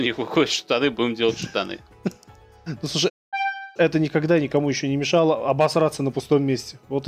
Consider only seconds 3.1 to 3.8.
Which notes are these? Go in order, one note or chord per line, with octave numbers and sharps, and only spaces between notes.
G5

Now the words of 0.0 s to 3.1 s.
них выходят шутаны, будем делать шутаны. ну, слушай,